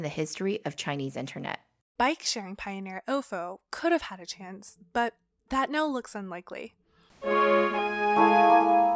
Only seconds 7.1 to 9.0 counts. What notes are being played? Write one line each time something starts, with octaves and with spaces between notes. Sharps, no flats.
G#3 F4 C#5
G#3 G#5
A3 E4 F5
A#3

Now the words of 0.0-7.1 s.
the history of Chinese internet bike sharing pioneer Ofo could have had a chance, but that now looks unlikely.